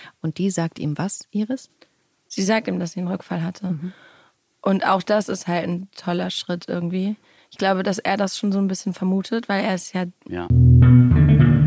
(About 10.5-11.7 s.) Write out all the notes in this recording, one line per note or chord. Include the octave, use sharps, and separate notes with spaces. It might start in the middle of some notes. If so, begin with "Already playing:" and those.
Already playing: E2 B2
B2 B3
D#2 D3
A3
A#2 A#3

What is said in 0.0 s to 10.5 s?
und die sagt ihm was, Iris? Sie sagt ihm, dass sie einen Rückfall hatte. Und auch das ist halt ein toller Schritt irgendwie. Ich glaube, dass er das schon so ein bisschen vermutet, weil er ist ja, Ja.